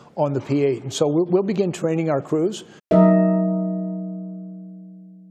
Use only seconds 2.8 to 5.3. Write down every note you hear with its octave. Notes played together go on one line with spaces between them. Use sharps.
F#3 D#4 A#4 D#5 E5